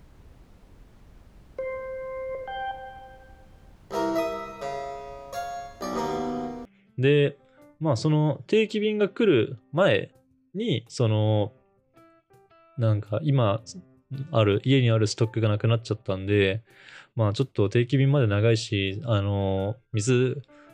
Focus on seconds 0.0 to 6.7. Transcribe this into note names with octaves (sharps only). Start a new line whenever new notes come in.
C5
G5
C2 E3 A#4
E5 D#6
C#3
C#5 F5
B1 D5
D#2 B2 A#3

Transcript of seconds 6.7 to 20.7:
で、まあその定期便が来る前に、その、なんか今ある、家にあるストックがなくなっちゃったんで、まあちょっと定期便まで長いし、あの、水